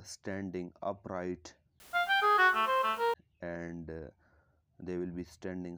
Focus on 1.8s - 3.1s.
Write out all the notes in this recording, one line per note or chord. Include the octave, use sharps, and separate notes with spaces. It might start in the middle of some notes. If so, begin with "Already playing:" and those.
F5
G5
G#4
F#4
A3
C5
A3
A#4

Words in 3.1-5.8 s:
and uh, they will be standing